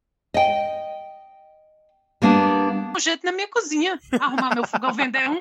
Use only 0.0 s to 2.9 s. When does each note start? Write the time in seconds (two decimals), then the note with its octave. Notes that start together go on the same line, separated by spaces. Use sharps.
0.34 D#5 G5
2.22 G3 A#3 B3 D4